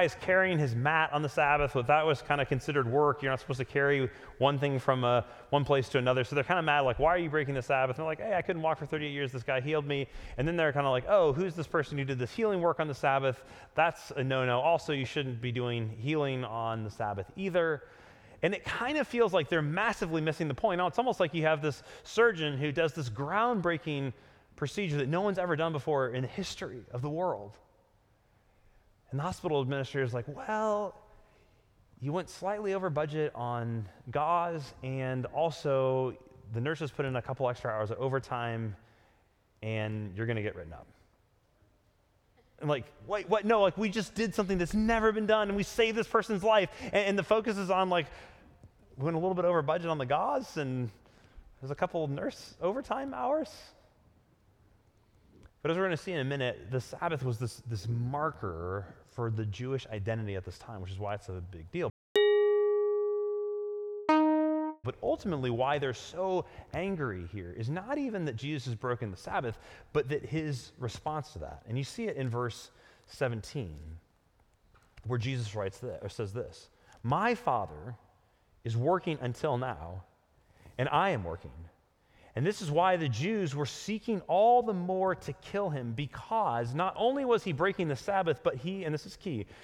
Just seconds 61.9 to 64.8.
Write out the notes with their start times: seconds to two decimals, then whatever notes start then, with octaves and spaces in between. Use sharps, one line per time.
62.16 G#4
64.09 D#4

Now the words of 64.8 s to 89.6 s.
But ultimately, why they're so angry here is not even that Jesus has broken the Sabbath, but that his response to that. And you see it in verse 17 where Jesus writes this, or says this My Father is working until now, and I am working. And this is why the Jews were seeking all the more to kill him, because not only was he breaking the Sabbath, but he, and this is key,